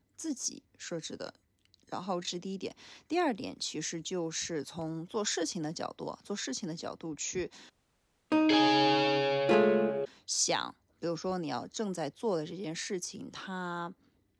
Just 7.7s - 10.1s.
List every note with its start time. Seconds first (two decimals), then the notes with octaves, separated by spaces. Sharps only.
8.32 D#4
8.50 G#4 C#5 G#5
9.49 G#3 A3 F4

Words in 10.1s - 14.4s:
想，比如说你要正在做的这件事情，它